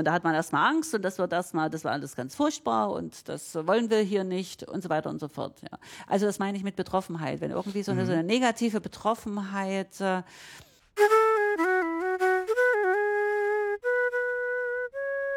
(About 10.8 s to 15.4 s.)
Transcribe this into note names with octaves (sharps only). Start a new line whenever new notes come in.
G#4
A4
G#4
E4
F#4
E4
F#4
F#4
A4
B4
G#4
F#4
G#4
B4
B4
C#5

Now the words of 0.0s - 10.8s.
Und da hat man erstmal Angst und das wird erstmal, das war alles ganz furchtbar und das wollen wir hier nicht und so weiter und so fort. Ja. Also das meine ich mit Betroffenheit. Wenn irgendwie so eine, mhm. so eine negative Betroffenheit äh,